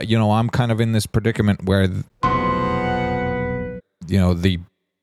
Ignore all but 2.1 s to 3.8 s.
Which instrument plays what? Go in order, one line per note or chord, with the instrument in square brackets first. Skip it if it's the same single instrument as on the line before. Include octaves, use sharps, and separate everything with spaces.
[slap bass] F1 B1 E2 [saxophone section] F3 D#5 F#5 [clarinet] B4 [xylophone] C6